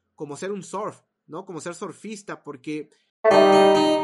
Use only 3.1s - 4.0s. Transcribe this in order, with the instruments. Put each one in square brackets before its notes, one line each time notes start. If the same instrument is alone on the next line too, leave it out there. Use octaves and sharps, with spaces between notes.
[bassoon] A3
[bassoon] G3 [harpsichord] D#4
[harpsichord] D#4
D#4